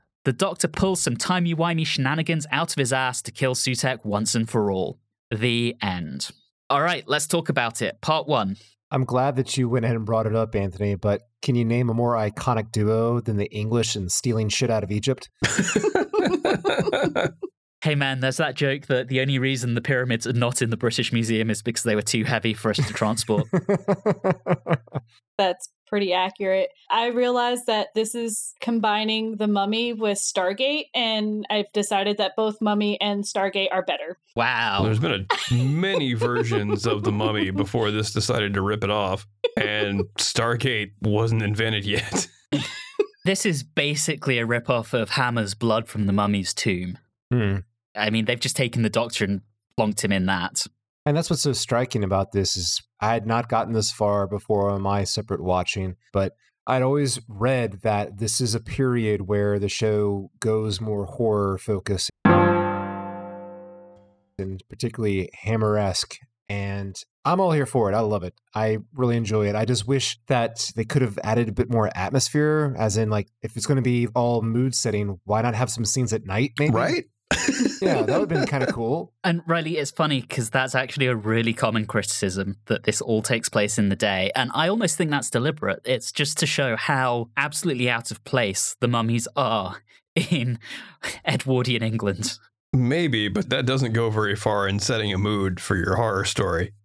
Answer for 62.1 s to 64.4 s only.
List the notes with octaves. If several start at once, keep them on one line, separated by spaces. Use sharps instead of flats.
G2 F3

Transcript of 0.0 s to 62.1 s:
the Doctor pulls some timey-wimey shenanigans out of his ass to kill Sutek once and for all. The end. All right, let's talk about it. Part one. I'm glad that you went ahead and brought it up, Anthony, but can you name a more iconic duo than the English and stealing shit out of Egypt? Hey man, there's that joke that the only reason the pyramids are not in the British Museum is because they were too heavy for us to transport. That's pretty accurate. I realized that this is combining the mummy with Stargate, and I've decided that both mummy and Stargate are better. Wow. There's been a, many versions of the mummy before this decided to rip it off, and Stargate wasn't invented yet. This is basically a ripoff of Hammer's Blood from the Mummy's Tomb. Hmm. I mean, they've just taken the Doctor and plonked him in that. And that's what's so striking about this is I had not gotten this far before on my separate watching, but I'd always read that this is a period where the show goes more horror focused